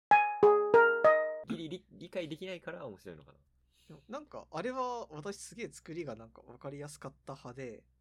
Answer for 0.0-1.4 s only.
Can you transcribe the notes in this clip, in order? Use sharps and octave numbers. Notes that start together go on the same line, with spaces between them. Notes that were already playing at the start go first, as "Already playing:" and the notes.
G#5
G#4
A#4
D#5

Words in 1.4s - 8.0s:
ギリ理理解できないから面白いのかでもなんか、あれは私すげえ作りがなんかわかりやすかった派で、